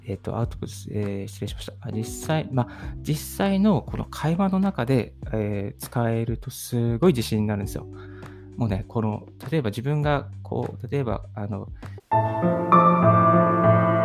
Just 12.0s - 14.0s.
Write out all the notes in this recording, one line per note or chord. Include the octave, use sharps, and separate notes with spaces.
A2 A5
F3
F3 D6
A2
F3
A2